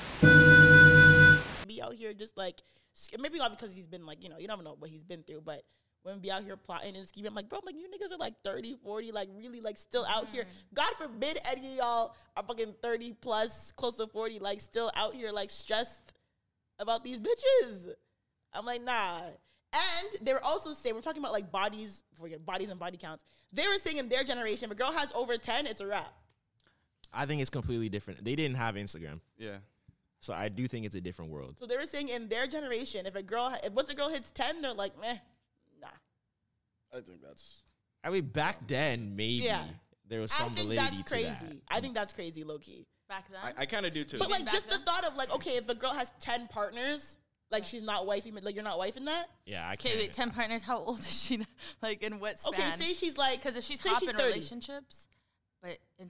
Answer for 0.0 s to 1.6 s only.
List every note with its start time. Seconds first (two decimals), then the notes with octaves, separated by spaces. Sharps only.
0.22 G1 D#3 D4 B4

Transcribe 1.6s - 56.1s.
be out here just like maybe not because he's been like you know you never know what he's been through, but women be out here plotting and scheming. I'm like bro, I'm like you niggas are like 30, 40, like really like still out here. Mm-hmm. God forbid any of y'all are fucking 30 plus, close to 40, like still out here like stressed about these bitches. I'm like, nah. And they were also saying, we're talking about like bodies, forget bodies and body counts. They were saying in their generation, if a girl has over 10, it's a wrap. I think it's completely different. They didn't have Instagram, Yeah. so I do think it's a different world. So they were saying in their generation, if a girl, if once a girl hits 10, they're like, meh, nah. I think that's. I mean, back then maybe Yeah. there was I some think validity that's to crazy. that. I think that's crazy, low key. back then. I, I kind of do too. But like just then? the thought of like, okay, if a girl has 10 partners, like she's not wifey, like you're not wifing that. Yeah, I can't. wait, ten partners. How old is she? Like in what span? Okay, say she's like, Because if she's say top she's in 30. relationships, but in